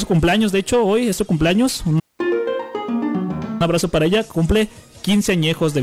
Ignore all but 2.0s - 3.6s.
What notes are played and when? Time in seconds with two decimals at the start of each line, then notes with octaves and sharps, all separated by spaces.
2.20 F4
2.32 A#4
2.47 C5
2.59 A#5
2.75 G#4
2.88 A#3
3.02 D4
3.14 F#3
3.30 D#2
3.44 A3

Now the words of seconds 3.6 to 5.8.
abrazo para ella. Cumple 15 añejos de